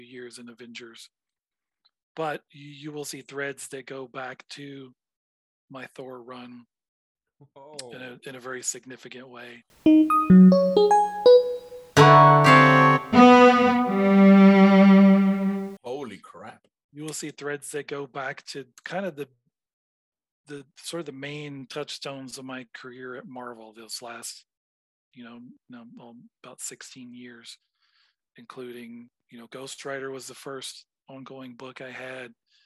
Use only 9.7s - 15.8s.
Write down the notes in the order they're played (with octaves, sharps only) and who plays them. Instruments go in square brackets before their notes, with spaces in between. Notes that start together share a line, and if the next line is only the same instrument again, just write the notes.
[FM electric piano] D#4
D#6
F#3
C#5
G#4
G#5
B4
[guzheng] D3 E4 A4 [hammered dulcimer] F#5 A#5 C#6
[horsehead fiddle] C4 C#5 [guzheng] G4 F5 A5
[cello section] B3
G3